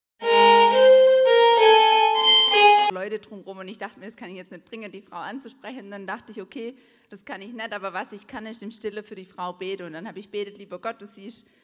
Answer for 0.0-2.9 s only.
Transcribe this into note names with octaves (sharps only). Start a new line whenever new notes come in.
G#3 A#4
C5
A#4
A4 G#5
C6
G#4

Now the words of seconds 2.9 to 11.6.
Leute drumherum und ich dachte mir, das kann ich jetzt nicht bringen, die Frau anzusprechen. Und dann dachte ich, okay, das kann ich nicht, aber was ich kann, ist im Stille für die Frau beten. Und dann habe ich betet, lieber Gott, du siehst,